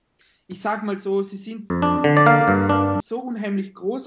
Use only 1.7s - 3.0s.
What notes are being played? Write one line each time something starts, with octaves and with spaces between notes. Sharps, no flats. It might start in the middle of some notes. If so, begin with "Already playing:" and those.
Already playing: F2
D4
D3
D5
A#3 F5
G2
D4